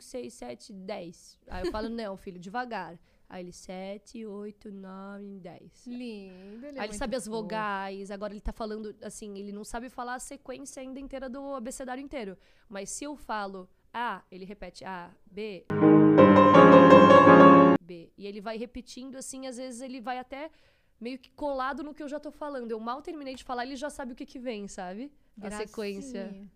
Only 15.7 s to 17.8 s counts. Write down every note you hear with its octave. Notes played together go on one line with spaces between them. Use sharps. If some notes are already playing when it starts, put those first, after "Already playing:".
Already playing: G#2 D#3 G#3
D#3 G#3
G2 C5
C5
F3 G#3 C#4 C#5
C5
G2 C5
C#5
C5
F3 G#3 C#4
C#5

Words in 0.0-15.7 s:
seis, sete, dez. Aí eu falo, não, filho, devagar. Aí ele, sete, oito, nove, dez. Lindo, ele é Aí ele muito sabe as fofo. vogais, agora ele tá falando, assim, ele não sabe falar a sequência ainda inteira do abecedário inteiro. Mas se eu falo A, ele repete A, B,